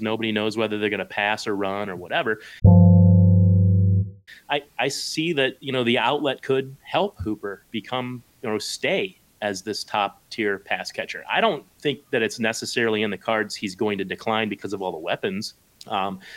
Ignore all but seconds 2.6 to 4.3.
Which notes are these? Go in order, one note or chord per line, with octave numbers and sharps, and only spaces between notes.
G2 F3